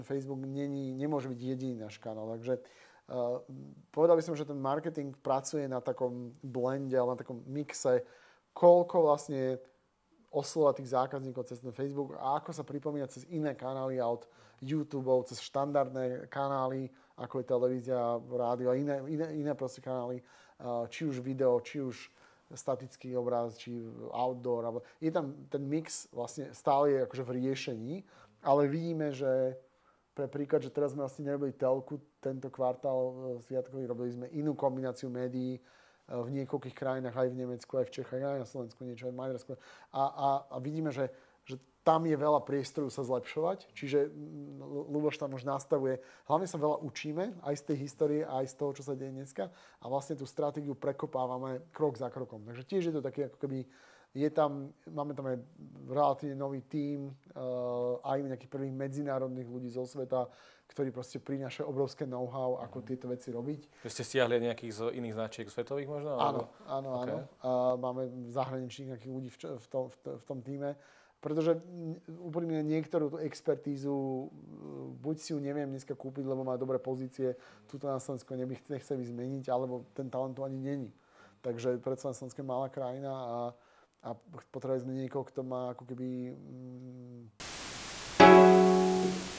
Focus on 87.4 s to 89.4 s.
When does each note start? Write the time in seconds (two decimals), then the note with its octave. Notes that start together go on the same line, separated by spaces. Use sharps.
88.20 F#3 C#4 E4 G#4 E5